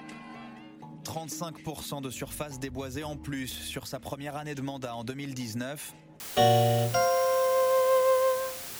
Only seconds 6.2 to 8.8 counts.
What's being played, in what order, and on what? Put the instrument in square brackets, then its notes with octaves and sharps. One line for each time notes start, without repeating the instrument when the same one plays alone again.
[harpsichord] A#2 F#4
[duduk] C5 [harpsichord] F5